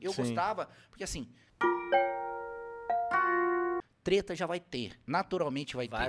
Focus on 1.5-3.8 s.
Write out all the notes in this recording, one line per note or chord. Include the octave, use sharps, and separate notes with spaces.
F4 A#4 D6
C#5 G5
F5
F4 F#4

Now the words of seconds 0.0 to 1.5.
Eu Sim. gostava, porque assim,